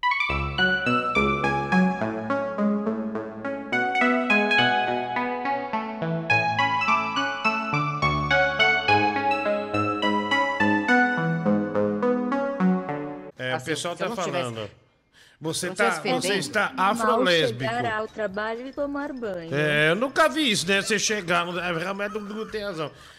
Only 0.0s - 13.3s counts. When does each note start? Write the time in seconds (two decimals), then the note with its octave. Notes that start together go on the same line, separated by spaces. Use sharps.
0.03 B5
0.11 C#6
0.20 D6
0.29 C#2 E6
0.58 F#3 F#6
0.86 B2 E6
1.15 C#2 D6
1.43 C#2 G#5
1.72 F#3 G#5
2.01 A2
2.30 C#4
2.58 G#3
2.86 A2
3.15 A2
3.45 C#4
3.72 B2 F#5
3.95 F#5
4.01 B3 E5
4.30 G#3 G#5
4.51 G#5
4.58 B2 F#5
4.88 B2
5.16 B3
5.45 C#4
5.73 A3
6.02 E3
6.30 A2 G#5
6.59 C#4 B5
6.81 E6
6.88 A3 D6
7.16 C#4 F#6
7.45 A3 E6
7.73 D3 D6
8.02 D2 C#6
8.31 C#4 F#5
8.59 A3 F#5
8.88 G#2 G#5
9.16 C#4
9.31 E6
9.45 G#3
9.74 G#2 E6
10.02 G#2 B5
10.31 C#4 B5
10.60 G#2 A5
10.88 B3 F#5
11.17 E3
11.46 G#2
11.75 G#2
12.02 B3
12.32 C#4
12.60 F#3
12.88 D3